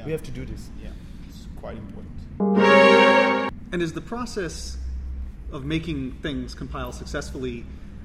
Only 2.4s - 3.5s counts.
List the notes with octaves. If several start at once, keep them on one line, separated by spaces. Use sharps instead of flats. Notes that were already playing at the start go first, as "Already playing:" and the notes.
Already playing: G3 G#3 A#3
G#3 C4 G4 A#4 C#5